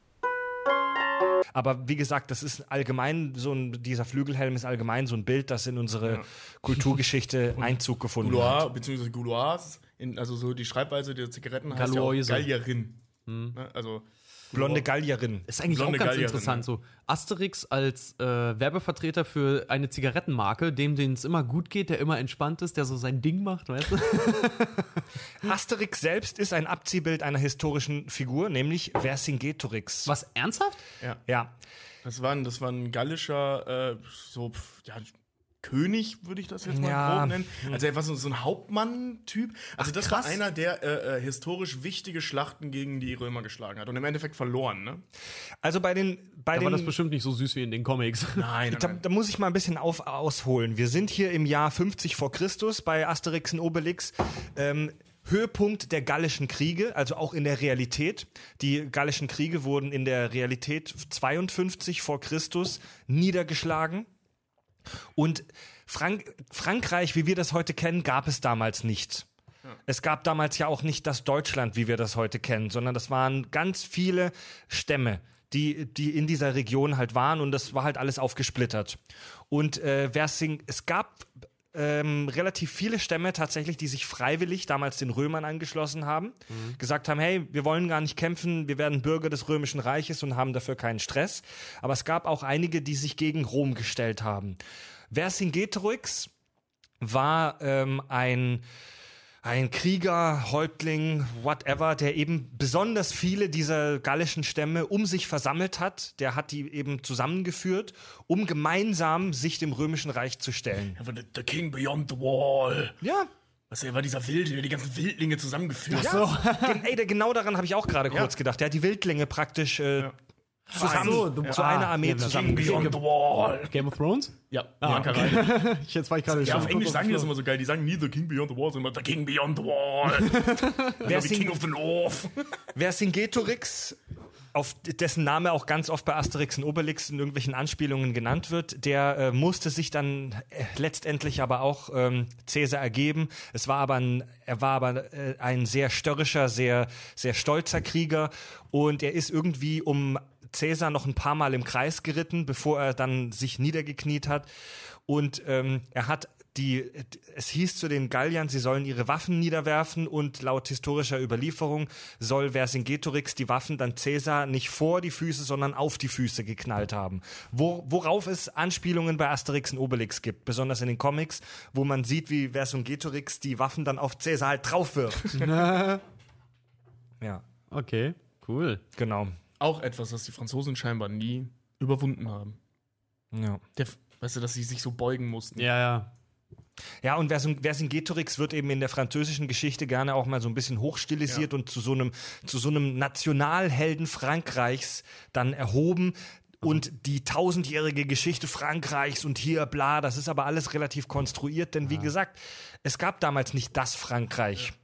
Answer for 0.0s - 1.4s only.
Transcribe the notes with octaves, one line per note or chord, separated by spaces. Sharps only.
B4
C#4 C6
A5 A#5
F#3